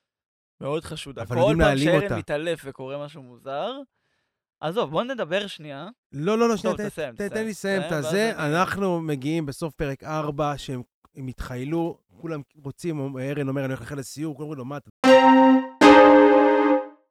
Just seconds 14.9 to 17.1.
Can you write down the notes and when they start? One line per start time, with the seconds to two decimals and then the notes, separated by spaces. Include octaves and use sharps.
15.04 C4 A#5
15.81 D4 D#4 G#4 C5